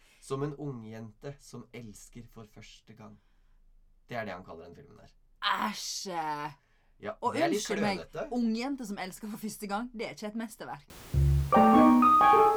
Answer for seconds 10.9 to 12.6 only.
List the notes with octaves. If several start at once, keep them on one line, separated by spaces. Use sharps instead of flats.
C#2
A3 C5 D5 G5 A#5 D6
B3 D#4 G5 C#6
D#6
G5 G#5 C#6
G#4 A4